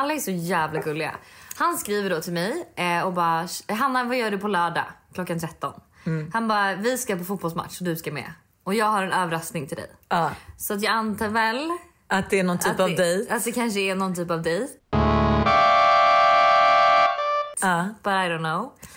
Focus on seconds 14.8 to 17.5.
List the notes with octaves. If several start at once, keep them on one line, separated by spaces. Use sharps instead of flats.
D2 A2 G#3
D5 E5 F5 G5 C#6 D6
D5